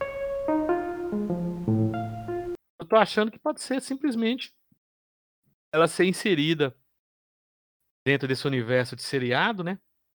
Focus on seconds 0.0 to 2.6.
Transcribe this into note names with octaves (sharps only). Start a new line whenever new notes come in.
C#5
D#4
F4
G#3
F3
A2
F5
F4